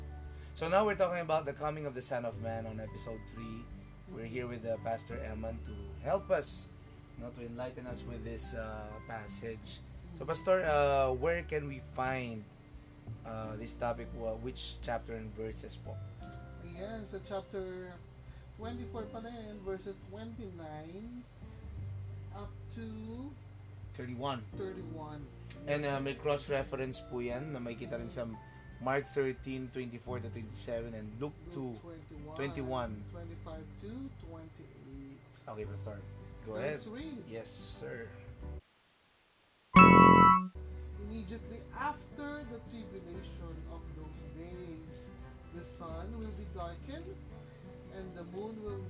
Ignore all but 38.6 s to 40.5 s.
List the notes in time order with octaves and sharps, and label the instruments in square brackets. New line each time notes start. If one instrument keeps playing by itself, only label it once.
[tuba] F1 [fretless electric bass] F#3 [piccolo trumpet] B5 [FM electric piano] C#6 E6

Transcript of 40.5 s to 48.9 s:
Immediately after the tribulation of those days, the sun will be darkened, and the moon will